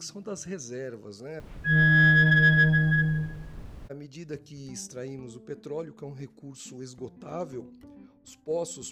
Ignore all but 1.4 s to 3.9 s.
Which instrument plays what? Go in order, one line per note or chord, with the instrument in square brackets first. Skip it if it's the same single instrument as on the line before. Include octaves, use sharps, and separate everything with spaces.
[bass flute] D#3 [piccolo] G#6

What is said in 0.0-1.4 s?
são das reservas. Né?